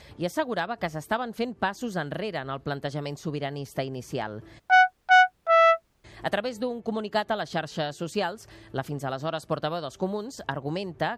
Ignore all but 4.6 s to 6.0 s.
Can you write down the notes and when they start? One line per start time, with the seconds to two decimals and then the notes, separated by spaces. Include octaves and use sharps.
4.71 F#5
5.10 F#5
5.49 E5